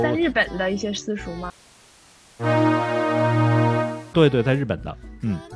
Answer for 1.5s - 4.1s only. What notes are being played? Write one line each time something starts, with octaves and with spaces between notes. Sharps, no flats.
A#2 D#4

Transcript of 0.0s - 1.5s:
在日本的一些私塾吗？